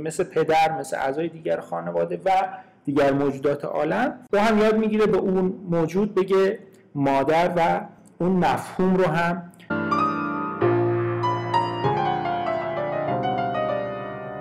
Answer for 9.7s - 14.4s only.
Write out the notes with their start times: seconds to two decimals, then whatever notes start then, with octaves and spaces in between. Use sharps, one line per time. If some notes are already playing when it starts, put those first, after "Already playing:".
Already playing: G2 E3 A3 D4 F6
9.91 D6
9.98 D#6
10.61 A#1 A#2 F3
11.23 B5
11.54 A#5
11.84 D2 D3 F3 G#3 G#5
11.97 G5
12.05 F#5
12.25 F5
12.46 E5
12.62 E5
12.77 D5
12.92 D#5
13.07 C#2 B2 G3 C4 D#4 F5
13.23 F#5
13.38 F5
13.54 D#5
13.69 D5